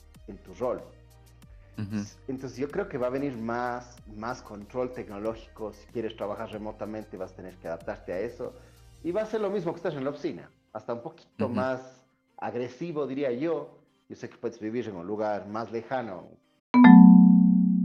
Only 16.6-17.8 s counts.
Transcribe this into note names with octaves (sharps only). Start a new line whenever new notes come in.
B3
F#3 A3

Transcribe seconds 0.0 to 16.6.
en tu rol. Entonces yo creo que va a venir más, más control tecnológico. Si quieres trabajar remotamente vas a tener que adaptarte a eso. Y va a ser lo mismo que estás en la oficina. Hasta un poquito más agresivo, diría yo. Yo sé que puedes vivir en un lugar más lejano.